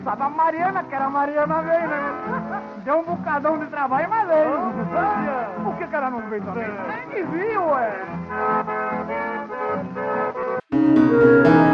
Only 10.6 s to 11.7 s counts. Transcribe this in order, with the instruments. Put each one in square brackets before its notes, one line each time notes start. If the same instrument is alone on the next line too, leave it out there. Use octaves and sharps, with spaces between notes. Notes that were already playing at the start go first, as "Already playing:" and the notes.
[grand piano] C#3 [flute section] D#4
[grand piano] B2
[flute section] A#4 C#5
[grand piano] C#3
[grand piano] E3 [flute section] D#4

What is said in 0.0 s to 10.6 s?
sabe, a Mariana, que era a Mariana, veio, né? Deu um bocadão de trabalho, mas veio. Por que, que ela não veio também? Nem me viu, ué.